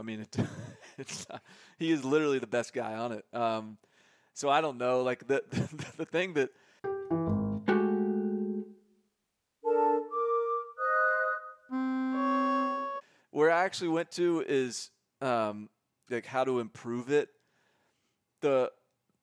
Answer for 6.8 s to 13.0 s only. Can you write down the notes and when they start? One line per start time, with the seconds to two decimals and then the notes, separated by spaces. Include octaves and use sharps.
6.84 G4
7.11 E3
7.27 G#1
7.68 G#3 A3 F#4 G4
9.65 D4 A4 A#4 A5
10.10 A#4 D6
10.78 C5 D#5 D#6 F#6
11.72 C4
12.15 C#5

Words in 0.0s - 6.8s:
I mean, it, it's not, he is literally the best guy on it. Um, so I don't know. Like the the, the thing that